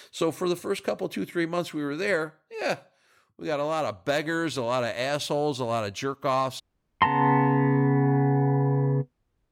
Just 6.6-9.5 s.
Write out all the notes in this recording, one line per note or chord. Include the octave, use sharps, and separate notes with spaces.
C#3 B3 A5 A#5 C6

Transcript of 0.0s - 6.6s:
So for the first couple, two, three months we were there, yeah, we got a lot of beggars, a lot of assholes, a lot of jerk offs,